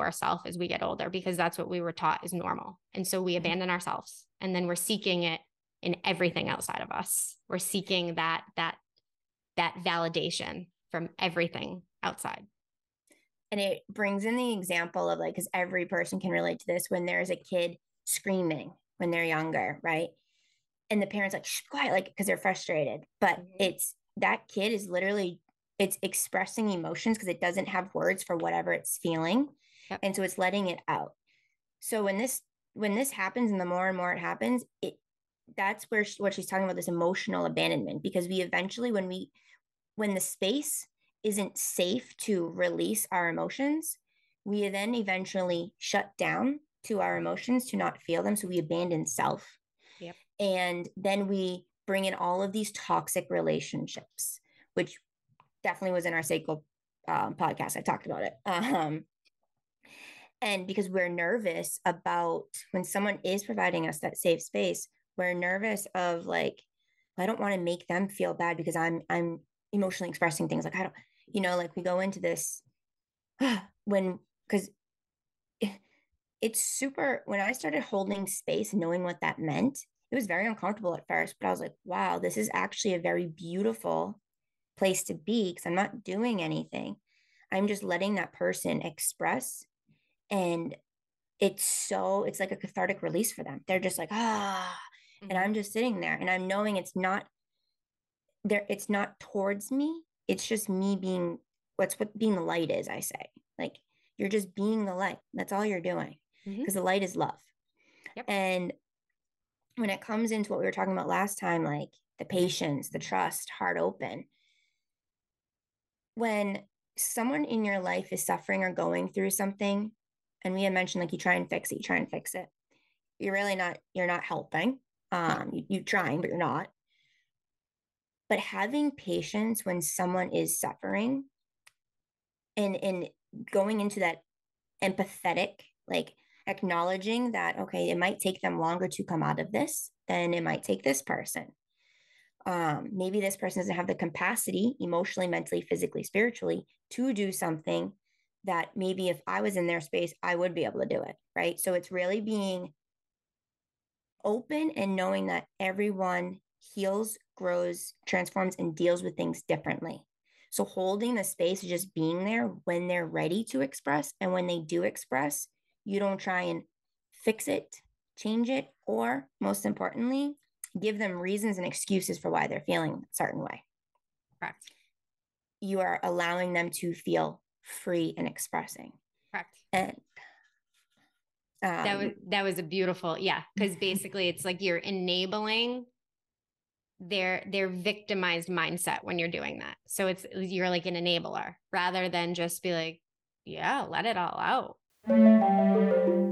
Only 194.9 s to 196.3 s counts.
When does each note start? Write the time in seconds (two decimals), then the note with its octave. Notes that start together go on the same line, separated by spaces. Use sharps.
195.10 A3 C#5
195.26 E5
195.41 G3 G5
195.58 E5
195.75 A4
195.91 C5
196.07 F4